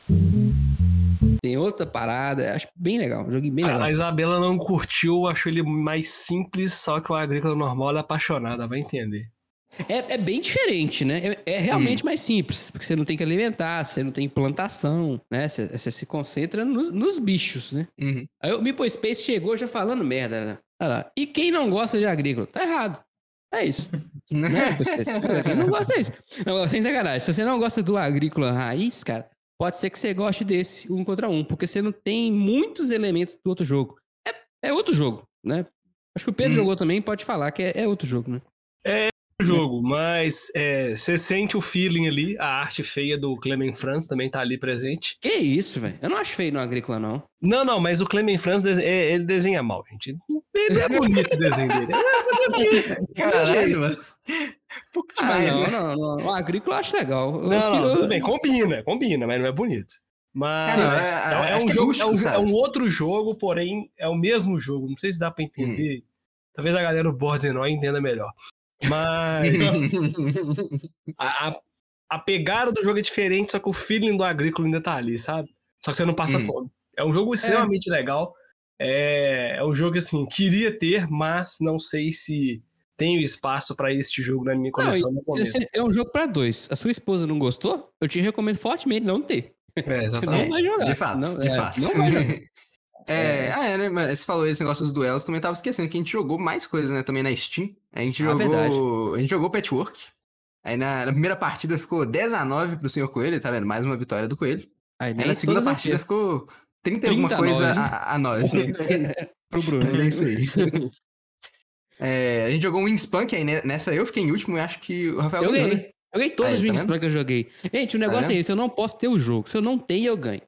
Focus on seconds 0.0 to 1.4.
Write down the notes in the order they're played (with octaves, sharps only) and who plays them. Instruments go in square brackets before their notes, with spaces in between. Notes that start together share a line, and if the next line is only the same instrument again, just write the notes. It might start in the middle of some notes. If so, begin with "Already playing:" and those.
[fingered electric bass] F#2 E3 G3
B2 G#3
C#2
F2
C#2 A2 A3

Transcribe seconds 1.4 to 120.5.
Tem outra parada, acho bem legal, um joguinho bem legal. A Isabela não curtiu, achou ele mais simples, só que o agrícola normal ela é apaixonada, vai entender. É, é bem diferente, né? É, é Hum. realmente mais simples, porque você não tem que alimentar, você não tem plantação, né? Você, você se concentra nos, nos bichos, né? Uhum. Aí o Meeple Space chegou já falando merda, né? Olha lá. E quem não gosta de agrícola? Tá errado. É isso. né, Space? Quem não gosta é isso. Não, sem sacanagem. Se você não gosta do agrícola raiz, cara, pode ser que você goste desse um contra um, porque você não tem muitos elementos do outro jogo. É, é outro jogo, né? Acho que o Pedro Hum. jogou também, pode falar que é, é outro jogo, né? O jogo, mas é, você sente o feeling ali, a arte feia do Clement Franz também tá ali presente. Que isso, velho? Eu não acho feio no agrícola, não. Não, não, mas o Clement Franz, é, ele desenha mal, gente. Ele é bonito o desenho dele. Caralho, mano. Pouco Ah, não, né? não, não. O agrícola eu acho legal. Eu- Não, não, eu- tudo bem, combina, combina, mas não é bonito. Mas É, não, é- é, é- é um é jogo, é, um, é um outro jogo, porém é o mesmo jogo. Não sei se dá pra entender. Talvez a galera do Borderlands entenda melhor. Mas a, a, a pegada do jogo é diferente, só que o feeling do agrícola ainda tá ali, sabe? Só que você não passa Hum. fome. É um jogo extremamente legal. É, é um jogo assim, queria ter, mas não sei se tenho espaço pra este jogo na minha coleção no momento. Esse é um jogo pra dois. A sua esposa não gostou? Eu te recomendo fortemente não ter. É, Você não exatamente. vai jogar. De fato, não, de é, fato. Não vai jogar. É, ah, é, né? Mas você falou esse negócio dos duelos, também tava esquecendo que a gente jogou mais coisas, né? Também na Steam. A gente Ah, jogou. verdade. A gente jogou Patchwork. Aí na, na primeira partida ficou 10 a 9 pro senhor Coelho, tá vendo? Mais uma vitória do Coelho. Aí, Aí na segunda partida quero. ficou 30 e 30 alguma coisa 9. a, a 9. Pro Bruno. Mas é isso aí. É, a gente jogou um Wingspunk aí, né? nessa eu fiquei em último e acho que o Rafael Eu ganhou, né? Ganhei todas as tá Wingspan que eu joguei. Gente, o negócio Tá é esse, eu não posso ter o jogo. Se eu não tenho, eu ganho.